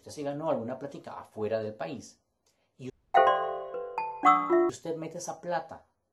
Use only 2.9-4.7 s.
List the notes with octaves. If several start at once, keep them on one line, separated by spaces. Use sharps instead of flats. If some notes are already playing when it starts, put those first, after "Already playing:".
G4 A4 C5 E5 F5 G5
D5 C6
B4
A5
D4 D5 F#5 C#6 D#6 E6
F4 E5